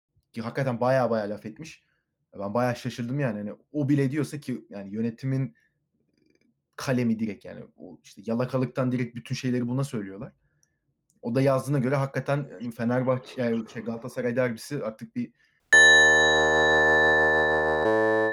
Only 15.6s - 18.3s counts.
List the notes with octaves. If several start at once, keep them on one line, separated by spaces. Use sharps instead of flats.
D#2 A6
A2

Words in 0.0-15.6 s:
ki hakikaten baya baya laf etmiş. Ben baya şaşırdım yani. yani o bile diyorsa ki yani yönetimin kalemi direkt yani o işte yalakalıktan direkt bütün şeyleri buna söylüyorlar. O da yazdığına göre hakikaten Fenerbahçe yani şey Galatasaray derbisi artık bir